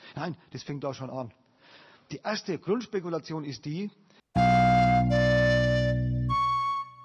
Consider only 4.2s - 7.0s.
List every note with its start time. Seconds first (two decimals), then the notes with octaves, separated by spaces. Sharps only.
4.36 B1 F5
5.10 D5
6.30 C#6